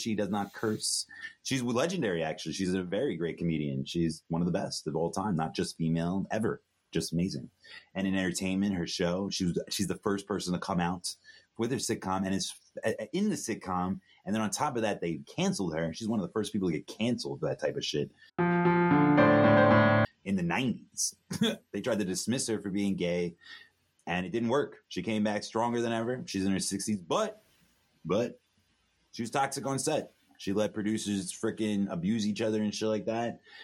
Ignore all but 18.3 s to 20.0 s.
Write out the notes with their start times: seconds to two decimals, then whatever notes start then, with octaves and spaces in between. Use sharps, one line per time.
18.38 F3
18.65 F3
18.91 D3
19.17 A2 C5 D5
19.44 A2
19.57 C5
19.71 A2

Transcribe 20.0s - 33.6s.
in the 90s. they tried to dismiss her for being gay, and it didn't work. She came back stronger than ever. She's in her 60s, but, but she was toxic on set. She let producers freaking abuse each other and shit like that,